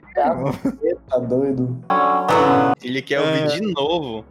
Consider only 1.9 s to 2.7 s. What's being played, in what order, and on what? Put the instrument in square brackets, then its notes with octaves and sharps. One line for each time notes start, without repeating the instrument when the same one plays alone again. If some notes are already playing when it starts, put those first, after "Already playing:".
Already playing: [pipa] D3 G3 C#4 [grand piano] F#3
[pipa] D3 F#3 B3 [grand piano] E3
[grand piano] C#3
B2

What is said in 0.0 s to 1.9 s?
tá doido.